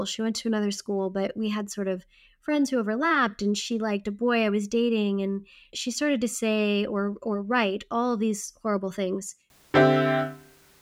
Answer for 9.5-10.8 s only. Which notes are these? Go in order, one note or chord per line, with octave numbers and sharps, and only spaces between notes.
D3 C4 G4 E5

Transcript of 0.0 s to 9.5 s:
She went to another school, but we had sort of friends who overlapped and she liked a boy I was dating and she started to say or or write all these horrible things